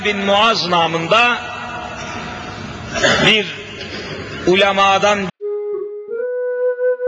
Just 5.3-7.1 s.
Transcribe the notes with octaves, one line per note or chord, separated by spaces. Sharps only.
G#4
F#4
G#4
A#4
B4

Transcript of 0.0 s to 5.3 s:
bin Muaz namında bir ulemadan